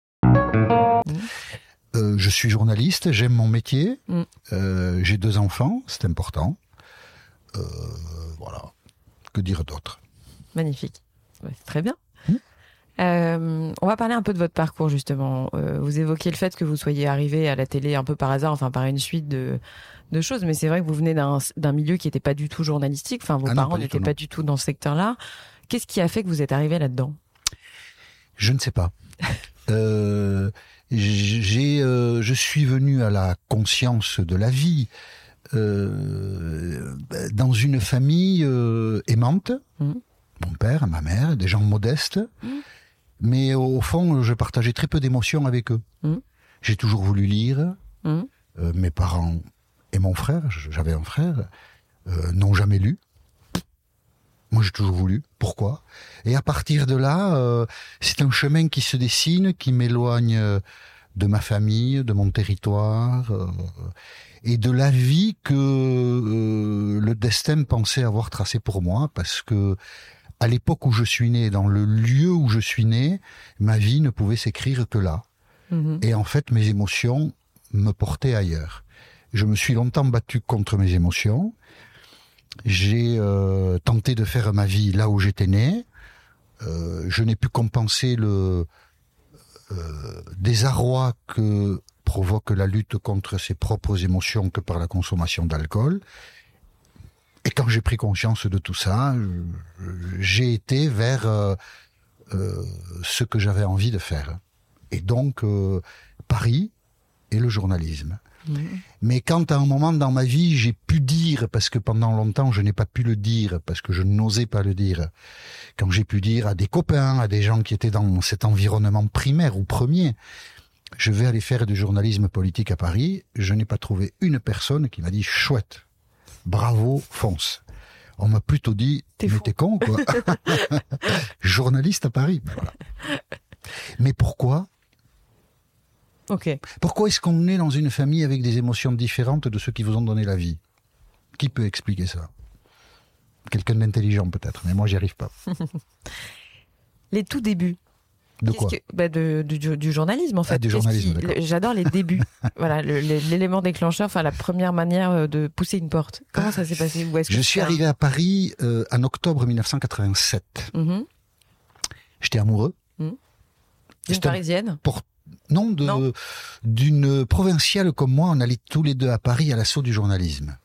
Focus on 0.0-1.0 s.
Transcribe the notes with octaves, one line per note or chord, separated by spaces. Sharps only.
B1
C#5
A2
A#3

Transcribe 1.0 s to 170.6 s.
Mmh. Euh, je suis journaliste, j'aime mon métier, mmh. euh, j'ai deux enfants, c'est important. Euh, voilà. Que dire d'autre? Magnifique. c'est très bien. Euh, on va parler un peu de votre parcours justement. Vous évoquez le fait que vous soyez arrivé à la télé un peu par hasard, enfin par une suite de, de choses, mais c'est vrai que vous venez d'un milieu qui n'était pas du tout journalistique. Enfin, vos ah parents n'étaient pas du tout dans ce secteur-là. Qu'est-ce qui a fait que vous êtes arrivé là-dedans? Je ne sais pas. Euh, j'ai, euh, je suis venu à la conscience de la vie euh, dans une famille aimante. Mmh. Mon père, ma mère, des gens modestes. Mmh. Mais au fond, je partageais très peu d'émotions avec eux. Mmh. J'ai toujours voulu lire. Mes parents et mon frère, j'avais un frère, n'ont jamais lu. Moi, j'ai toujours voulu. Pourquoi? Et à partir de là, euh, c'est un chemin qui se dessine, qui m'éloigne de ma famille, de mon territoire et de la vie que le destin pensait avoir tracé pour moi, parce que à l'époque où je suis né, dans le lieu où je suis né, ma vie ne pouvait s'écrire que là. Mhm. Et en fait, mes émotions me portaient ailleurs. Je me suis longtemps battu contre mes émotions. J'ai euh, tenté de faire ma vie là où j'étais né. Euh, je n'ai pu compenser le euh, désarroi que provoque la lutte contre ses propres émotions que par la consommation d'alcool. Et quand j'ai pris conscience de tout ça, j'ai été vers ce que j'avais envie de faire. Et donc, Paris et le journalisme. Mais quand à un moment dans ma vie, j'ai pu dire, parce que pendant longtemps, je n'ai pas pu le dire, parce que je n'osais pas le dire, quand j'ai pu dire à des copains, à des gens qui étaient dans cet environnement primaire ou premier, je vais aller faire du journalisme politique à Paris, je n'ai pas trouvé une personne qui m'a dit chouette, bravo, fonce. On m'a plutôt dit, t'es t'es con, quoi. Journaliste à Paris. Mais pourquoi Pourquoi est-ce qu'on est dans une famille avec des émotions différentes de ceux qui vous ont donné la vie? Qui peut expliquer ça? Quelqu'un d'intelligent peut-être, mais moi j'y arrive pas. Les tout débuts, de quoi? bah de, du, journalisme en ah, fait. du journalisme. J'adore les débuts. voilà, l'élément déclencheur, enfin la première manière euh, de pousser une porte. Comment ça s'est passé? Je suis arrivé à Paris euh, en octobre 1987. Mm-hmm. J'étais amoureux. Mm. D'une parisienne. Pour... Non, de d'une provinciale comme moi. On allait tous les deux à Paris à l'assaut du journalisme.